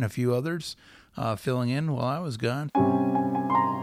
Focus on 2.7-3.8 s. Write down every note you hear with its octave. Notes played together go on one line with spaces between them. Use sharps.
C3 G3 C#4 G#5
G#5
G#5
C6
A#5